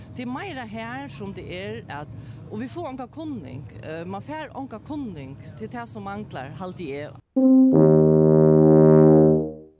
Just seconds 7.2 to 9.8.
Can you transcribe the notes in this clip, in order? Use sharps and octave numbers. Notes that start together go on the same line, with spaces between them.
C4
D#2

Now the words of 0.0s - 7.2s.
Det er meira her som det er at Og vi får anka kunning. Uh, man får anka kunning til det som manglar halvdi er.